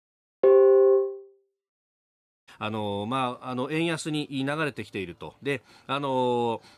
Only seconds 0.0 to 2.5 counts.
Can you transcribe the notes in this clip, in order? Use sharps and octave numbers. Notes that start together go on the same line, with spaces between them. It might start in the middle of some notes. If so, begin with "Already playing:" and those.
G4 C5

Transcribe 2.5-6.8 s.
あの、まあ、あの、円安に流れてきていると。で、あの